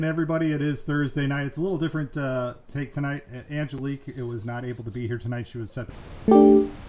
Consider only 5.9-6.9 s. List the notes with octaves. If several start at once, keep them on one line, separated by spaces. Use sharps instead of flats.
A3 D4 G4